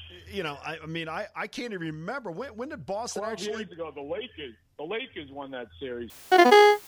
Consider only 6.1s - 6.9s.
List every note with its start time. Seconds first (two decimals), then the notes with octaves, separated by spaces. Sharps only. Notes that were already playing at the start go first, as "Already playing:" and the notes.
6.31 F#4
6.38 F4
6.45 B3
6.51 G#4